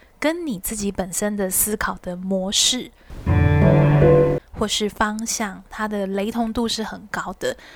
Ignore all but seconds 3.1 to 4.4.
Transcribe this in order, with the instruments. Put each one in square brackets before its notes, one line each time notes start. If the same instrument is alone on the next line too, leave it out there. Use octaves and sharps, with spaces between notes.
[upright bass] F2 A2 [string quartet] D3
[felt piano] G1 E3 [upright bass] F#3 B3
[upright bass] C#4 [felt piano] F4 B4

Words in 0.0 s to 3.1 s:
跟你自己本身的思考的模式。